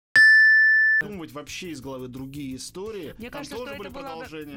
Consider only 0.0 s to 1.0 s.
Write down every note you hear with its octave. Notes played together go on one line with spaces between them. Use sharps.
A6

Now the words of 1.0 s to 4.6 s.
придумывать вообще из головы другие истории. Мне Там кажется, тоже что были это была бы, продолжения.